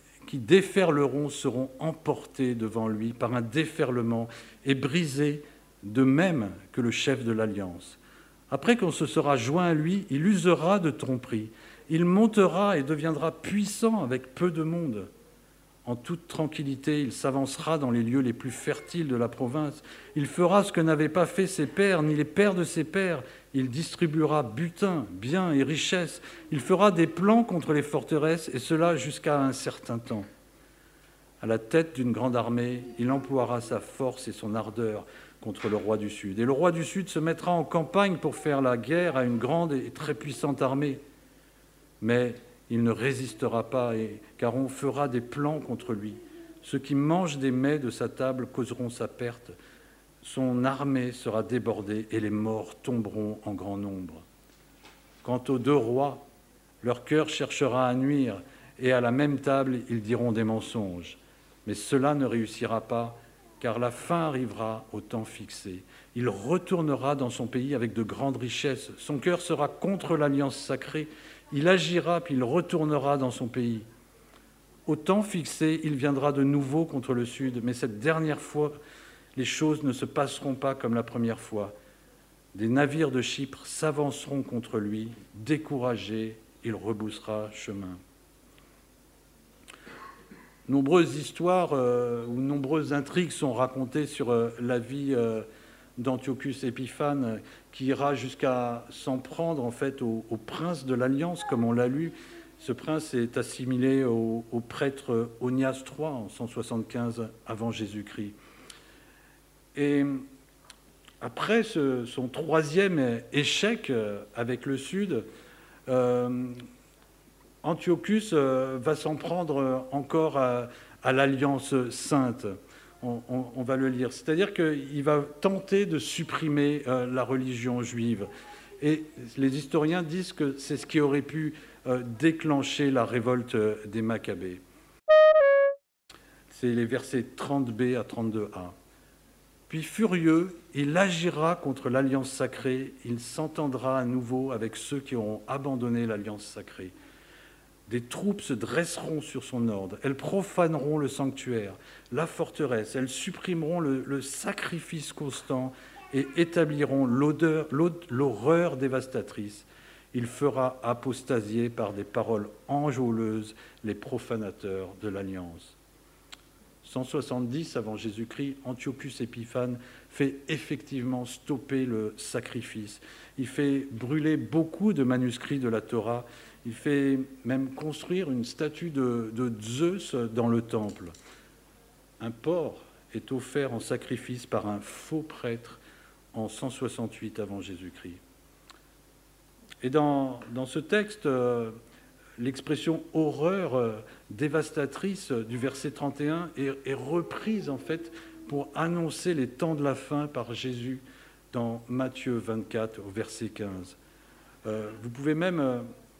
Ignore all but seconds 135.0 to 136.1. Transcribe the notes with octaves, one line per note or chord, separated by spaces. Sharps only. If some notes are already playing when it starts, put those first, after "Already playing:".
D#5
D#5
C#5